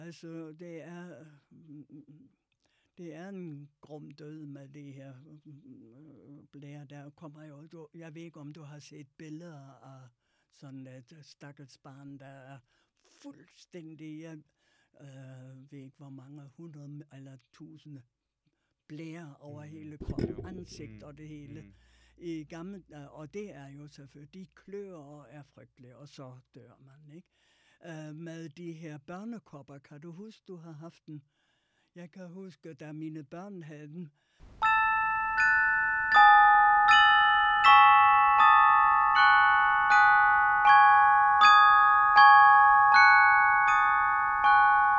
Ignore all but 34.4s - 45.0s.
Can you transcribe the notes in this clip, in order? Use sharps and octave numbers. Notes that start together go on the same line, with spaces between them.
A5 E6 A6 E7
F#6 A6 D#7
G#5 D#6 A6
E6 A6 D#7 F#7
G#5 C#6 E6 B6 E7
A5 D#6 A6
G#5 C#6 F#6 C#7 F#7
G#5 D#6 F#6 B6 D#7
G#5 C#6 G#6
D#6 G#6 D#7
G#5 C#6 G#6
A5 C#6 F#6 C#7
D#6 A6 D#7
G#5 C#6 F#6